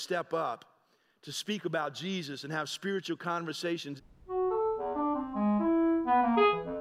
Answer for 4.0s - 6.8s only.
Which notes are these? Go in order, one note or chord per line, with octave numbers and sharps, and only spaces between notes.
F#4
A4
E2
D4
C4
G#3
E4
B3
A#3
G#4
E3
F2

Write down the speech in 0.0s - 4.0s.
step up to speak about Jesus and have spiritual conversations